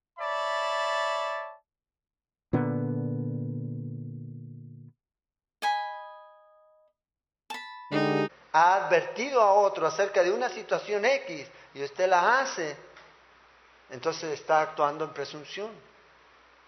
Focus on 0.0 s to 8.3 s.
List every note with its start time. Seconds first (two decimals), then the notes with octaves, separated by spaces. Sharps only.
0.19 C#5 D5 E5 A5 B5
2.53 A#2 D3 B3
5.62 D#5 G#5 B5
7.50 A5 B5
7.91 D3 G#3 D#4 G4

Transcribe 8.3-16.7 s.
ha advertido a otro acerca de una situación X y usted la hace, entonces está actuando en presunción.